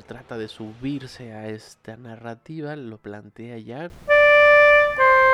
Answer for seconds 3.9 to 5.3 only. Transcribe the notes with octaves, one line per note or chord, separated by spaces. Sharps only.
D5
C5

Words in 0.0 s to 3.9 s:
trata de subirse a esta narrativa, lo plantea ya